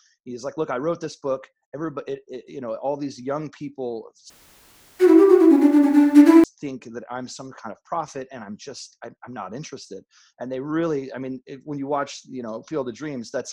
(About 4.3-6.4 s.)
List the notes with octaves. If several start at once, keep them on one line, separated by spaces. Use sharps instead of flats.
F#4
E4
G4
F#4
E4
C#4
D4
D4
C#4
D4
D4
E4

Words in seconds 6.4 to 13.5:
think that I'm some kind of prophet, and I'm just I, I'm not interested and they really i mean it, when you watch you know field of dreams that's